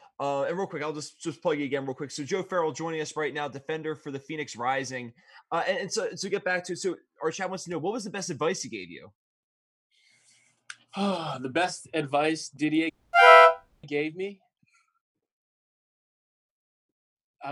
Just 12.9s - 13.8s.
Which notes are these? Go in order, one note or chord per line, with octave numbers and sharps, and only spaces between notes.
B4 E5 F5 G5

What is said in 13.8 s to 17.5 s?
gave me. I